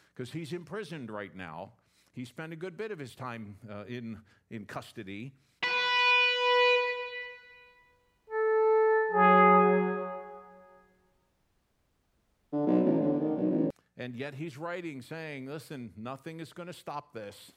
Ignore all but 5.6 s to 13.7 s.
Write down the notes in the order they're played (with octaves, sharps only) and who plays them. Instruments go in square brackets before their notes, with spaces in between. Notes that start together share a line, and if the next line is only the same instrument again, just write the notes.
[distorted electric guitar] B4
[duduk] A4
[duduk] F#3 [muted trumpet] G#4
[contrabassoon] D3
B1
A1
D3
D#3
B1
A1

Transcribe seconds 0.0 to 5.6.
Because he's imprisoned right now. He spent a good bit of his time uh, in, in custody.